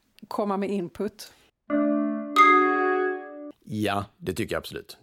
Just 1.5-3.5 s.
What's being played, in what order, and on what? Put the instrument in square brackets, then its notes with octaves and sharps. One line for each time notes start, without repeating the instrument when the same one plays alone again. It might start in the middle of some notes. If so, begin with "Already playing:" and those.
[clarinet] A3 [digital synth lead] D4
[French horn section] F#4 [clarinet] G#4 [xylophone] D#6 C7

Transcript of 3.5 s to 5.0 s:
Ja, det tycker jag absolut.